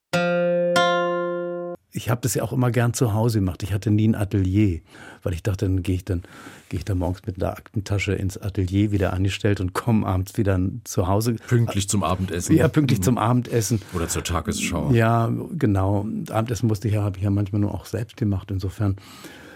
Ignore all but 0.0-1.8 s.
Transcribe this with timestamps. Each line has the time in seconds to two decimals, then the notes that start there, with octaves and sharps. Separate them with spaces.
0.13 F3
0.76 F4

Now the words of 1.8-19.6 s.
ich habe das ja auch immer gern zu Hause gemacht. Ich hatte nie ein Atelier, weil ich dachte, dann gehe ich dann gehe ich dann morgens mit einer Aktentasche ins Atelier wieder angestellt und komme abends wieder zu Hause. Pünktlich zum Abendessen. Ja, pünktlich zum Abendessen. Oder zur Tagesschau. Ja, genau. Abendessen musste ich ja, habe ich ja manchmal nur auch selbst gemacht. Insofern